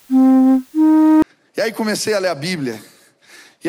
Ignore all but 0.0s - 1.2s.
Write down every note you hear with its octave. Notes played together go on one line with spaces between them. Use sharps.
C4
D#4